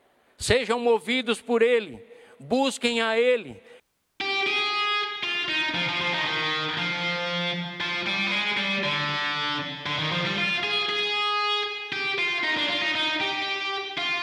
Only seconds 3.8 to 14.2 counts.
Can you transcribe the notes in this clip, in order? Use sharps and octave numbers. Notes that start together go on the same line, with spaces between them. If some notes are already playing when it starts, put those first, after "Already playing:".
G4
G#4
F4
D#4
F3
F3
F3
D#3
D#3
F3
F3
G3
B3
G#3
G3
D3
D3
D#3
F3
G3
F4
G#4
G#4
G4
F4
D#4
D4
F4
D#4
D#4
G4
F4